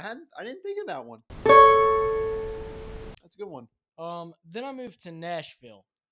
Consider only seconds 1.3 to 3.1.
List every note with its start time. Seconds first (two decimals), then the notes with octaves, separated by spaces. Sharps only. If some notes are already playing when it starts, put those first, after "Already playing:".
1.45 A4 C#5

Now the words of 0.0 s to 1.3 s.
I hadn't I didn't think of that one.